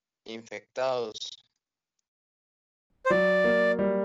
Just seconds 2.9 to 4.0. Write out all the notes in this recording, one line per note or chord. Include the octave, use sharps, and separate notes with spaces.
C5
F#3 D5
A#3
G3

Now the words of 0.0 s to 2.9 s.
infectados.